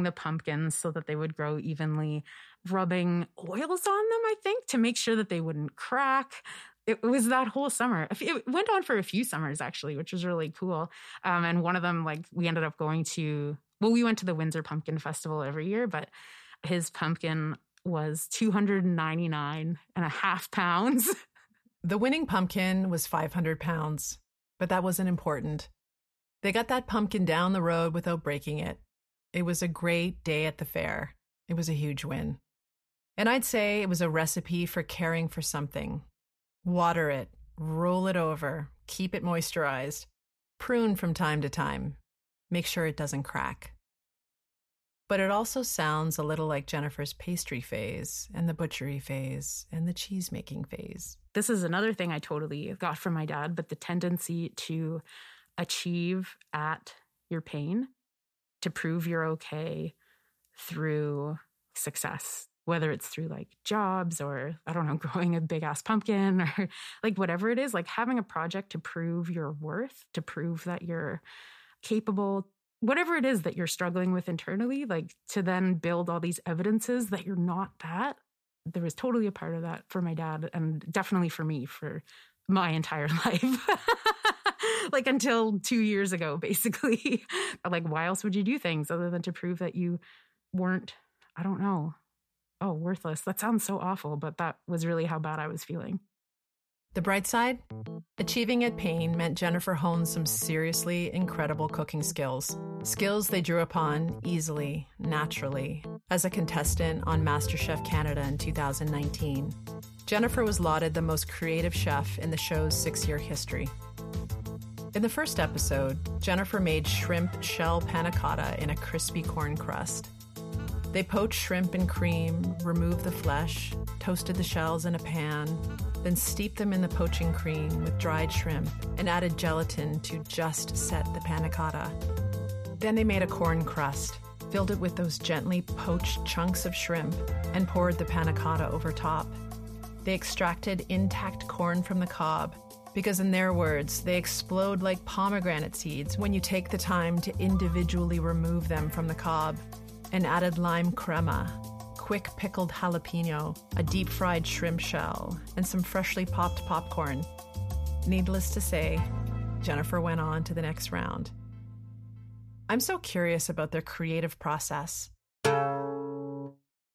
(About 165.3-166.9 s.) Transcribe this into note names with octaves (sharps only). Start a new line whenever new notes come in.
C#3 A4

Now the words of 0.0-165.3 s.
the pumpkins so that they would grow evenly, rubbing oils on them, I think, to make sure that they wouldn't crack. It was that whole summer. It went on for a few summers actually, which was really cool. Um, and one of them, like, we ended up going to, well, we went to the Windsor Pumpkin Festival every year, but his pumpkin was 299 and a half pounds. The winning pumpkin was 500 pounds, but that wasn't important. They got that pumpkin down the road without breaking it. It was a great day at the fair. It was a huge win. And I'd say it was a recipe for caring for something. Water it, roll it over, keep it moisturized, prune from time to time, make sure it doesn't crack. But it also sounds a little like Jennifer's pastry phase and the butchery phase and the cheese making phase. This is another thing I totally got from my dad, but the tendency to achieve at your pain, to prove you're okay through success, whether it's through like jobs or I don't know, growing a big ass pumpkin or like whatever it is, like having a project to prove your worth, to prove that you're capable whatever it is that you're struggling with internally, like to then build all these evidences that you're not that. There was totally a part of that for my dad and definitely for me for my entire life. like until two years ago, basically. like, why else would you do things other than to prove that you weren't, I don't know, oh, worthless? That sounds so awful, but that was really how bad I was feeling. The bright side? Achieving at Pain meant Jennifer honed some seriously incredible cooking skills. Skills they drew upon easily, naturally, as a contestant on MasterChef Canada in 2019. Jennifer was lauded the most creative chef in the show's six year history. In the first episode, Jennifer made shrimp shell panna cotta in a crispy corn crust. They poached shrimp in cream, removed the flesh, toasted the shells in a pan, then steeped them in the poaching cream with dried shrimp and added gelatin to just set the panna cotta. Then they made a corn crust, filled it with those gently poached chunks of shrimp, and poured the panna cotta over top. They extracted intact corn from the cob because, in their words, they explode like pomegranate seeds when you take the time to individually remove them from the cob and added lime crema, quick pickled jalapeno, a deep fried shrimp shell, and some freshly popped popcorn. Needless to say, Jennifer went on to the next round. I'm so curious about their creative process